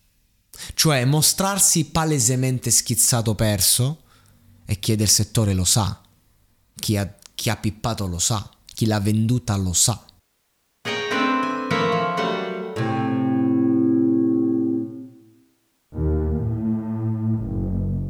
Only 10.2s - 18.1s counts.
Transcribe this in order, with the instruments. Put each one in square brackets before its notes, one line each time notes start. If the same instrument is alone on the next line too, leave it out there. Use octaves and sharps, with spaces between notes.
[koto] G#4 C#5 D#5 G5 A#5
A3 C4 D4 B4 D5 E5
G#5
F3 A3 A#3 E4 C#5 E5
F3
F#3 G3 A3 F#5
[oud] A2 C3
[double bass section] D#2
A2
F#1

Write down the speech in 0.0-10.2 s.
Cioè mostrarsi palesemente schizzato perso e chi è settore lo sa chi ha, chi ha pippato lo sa, chi l'ha venduta lo sa.